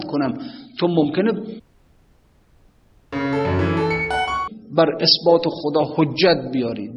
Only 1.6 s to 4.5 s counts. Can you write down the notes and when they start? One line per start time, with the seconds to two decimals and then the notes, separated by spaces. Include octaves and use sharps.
3.12 C#3
3.33 A4
3.45 F#2
3.59 E3
3.77 A4
3.90 C#7
4.10 F#5
4.28 C#6